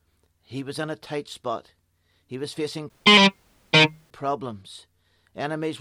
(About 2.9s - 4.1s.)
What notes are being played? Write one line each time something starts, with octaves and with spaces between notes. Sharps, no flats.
G#3
G3
D#3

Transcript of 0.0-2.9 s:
He was in a tight spot. He was facing